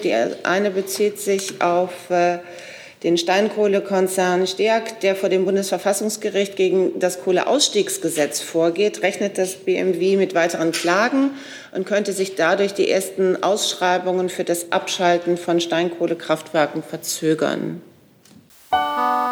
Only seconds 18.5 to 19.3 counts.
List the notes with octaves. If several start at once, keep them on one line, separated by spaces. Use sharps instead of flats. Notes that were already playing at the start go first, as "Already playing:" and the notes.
D4 F#5
B3